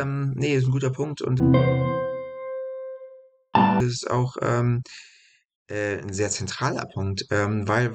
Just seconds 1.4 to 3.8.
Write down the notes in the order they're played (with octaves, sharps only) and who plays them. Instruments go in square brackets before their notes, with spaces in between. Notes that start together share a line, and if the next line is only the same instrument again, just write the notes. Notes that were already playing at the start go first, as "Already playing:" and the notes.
Already playing: [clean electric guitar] E2 C3 E3 B3
C5
A2 G3 B3 A5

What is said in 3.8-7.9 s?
es ist auch, ähm, äh, ein sehr zentraler Punkt, ähm, weil